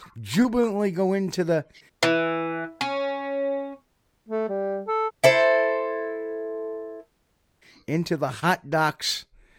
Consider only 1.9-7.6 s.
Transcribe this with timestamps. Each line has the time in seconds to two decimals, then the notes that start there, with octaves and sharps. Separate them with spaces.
2.03 E3
2.81 C#4
4.28 A3
4.49 G3
4.87 A4
5.24 E4 A4 C5